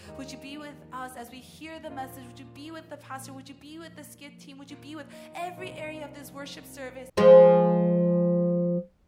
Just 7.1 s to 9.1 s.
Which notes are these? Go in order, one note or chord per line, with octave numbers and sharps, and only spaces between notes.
F3 G#3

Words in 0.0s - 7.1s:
Would you be with us as we hear the message? Would you be with the pastor? Would you be with the skit team? Would you be with every area of this worship service?